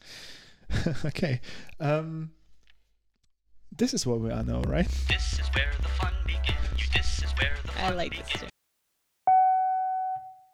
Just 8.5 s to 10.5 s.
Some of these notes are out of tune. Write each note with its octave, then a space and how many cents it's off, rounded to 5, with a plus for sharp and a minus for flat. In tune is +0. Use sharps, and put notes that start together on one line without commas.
F#5 +25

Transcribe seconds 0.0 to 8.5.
okay. Um, this is what we are now, right? This is where the fun begins. You, this is where the I fun like this begins.